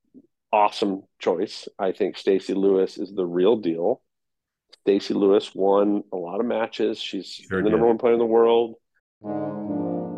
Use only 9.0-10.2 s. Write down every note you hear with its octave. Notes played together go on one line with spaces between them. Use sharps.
G#2 D3 G#3
F2 G#2 F3 A#3 D4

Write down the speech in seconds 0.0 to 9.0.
awesome choice. I think Stacy Lewis is the real deal. Stacy Lewis won a lot of matches. She's sure the number one player in the world.